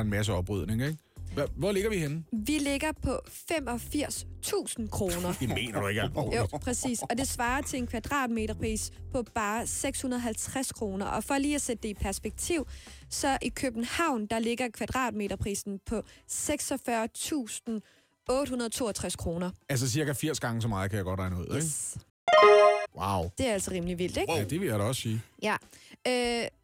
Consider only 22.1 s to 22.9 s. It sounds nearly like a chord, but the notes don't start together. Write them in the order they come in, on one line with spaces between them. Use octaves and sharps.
F5 D#5 C6 G#4